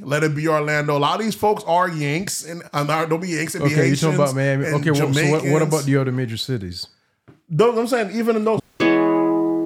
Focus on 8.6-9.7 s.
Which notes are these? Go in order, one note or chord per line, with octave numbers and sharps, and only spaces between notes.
E3 G#3 B3 C#5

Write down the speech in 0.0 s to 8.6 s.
Let it be Orlando. A lot of these folks are Yanks, and uh, don't be Yanks. It be Okay, you Haitians. talking about Miami? Okay, well, so what, what about the other major cities? Those, I'm saying even in those.